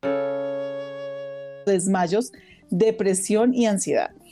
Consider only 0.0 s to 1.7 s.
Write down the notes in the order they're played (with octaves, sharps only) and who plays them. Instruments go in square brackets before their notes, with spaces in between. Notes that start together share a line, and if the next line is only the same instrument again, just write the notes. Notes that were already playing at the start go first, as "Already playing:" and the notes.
[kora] C#3 A4 [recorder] C#5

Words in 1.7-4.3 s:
desmayos, depresión y ansiedad.